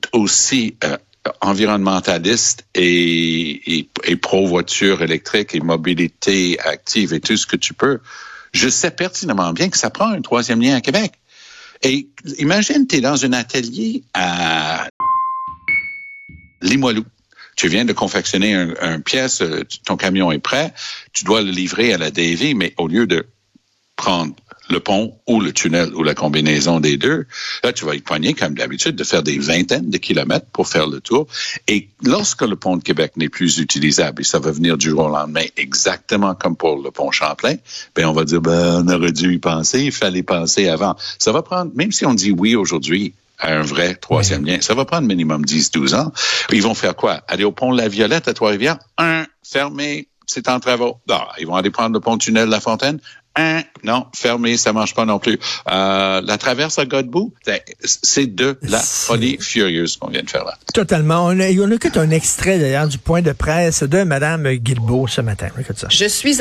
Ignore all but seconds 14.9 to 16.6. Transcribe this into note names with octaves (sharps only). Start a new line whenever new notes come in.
C6
C#7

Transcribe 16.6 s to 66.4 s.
Limoilou. Tu viens de confectionner un, pièce, euh, ton camion est prêt, tu dois le livrer à la DV, mais au lieu de prendre le pont ou le tunnel ou la combinaison des deux, là, tu vas y poigner, comme d'habitude, de faire des vingtaines de kilomètres pour faire le tour. Et lorsque le pont de Québec n'est plus utilisable, et ça va venir du jour au lendemain, exactement comme pour le pont Champlain, ben, on va dire, ben, on aurait dû y penser, il fallait penser avant. Ça va prendre, même si on dit oui aujourd'hui, à un vrai troisième lien. Ça va prendre minimum 10-12 ans. Ils vont faire quoi? Aller au pont La Violette à Trois-Rivières? Un, fermé, c'est en travaux. Non, ils vont aller prendre le pont tunnel La Fontaine? Un, non, fermé, ça marche pas non plus. Euh, la traverse à Godbout, ben, c'est de la folie furieuse qu'on vient de faire là. Totalement. On a, on a un extrait d'ailleurs du point de presse de Mme Guilbeault ce matin. ça. Je suis